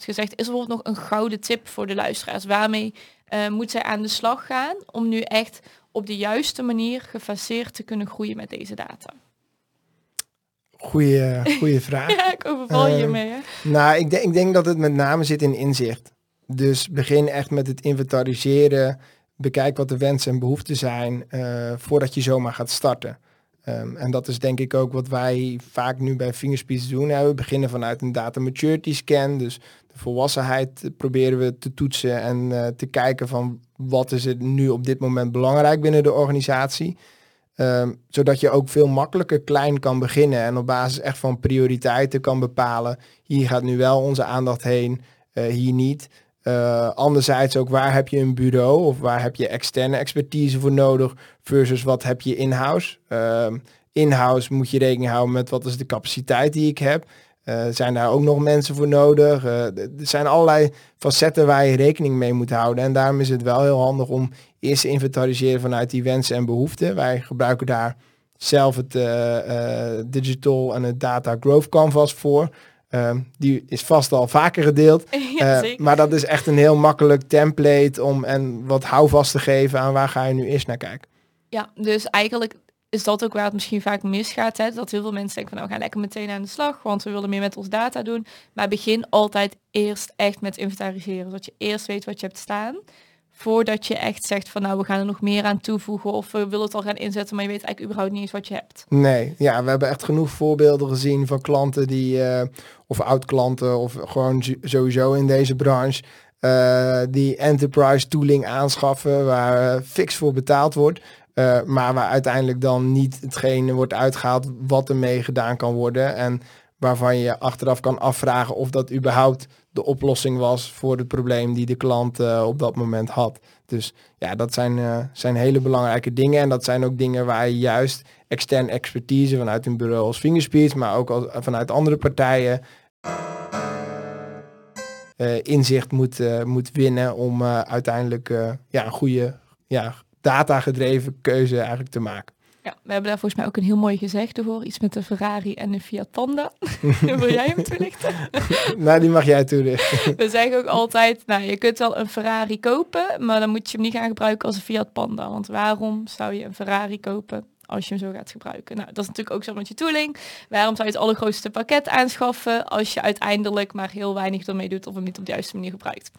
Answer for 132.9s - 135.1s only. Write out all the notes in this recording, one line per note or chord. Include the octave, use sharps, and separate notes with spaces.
F2 D#3 E3 G3
G#2 D3 G3 A3 D#4
C5 G5 B5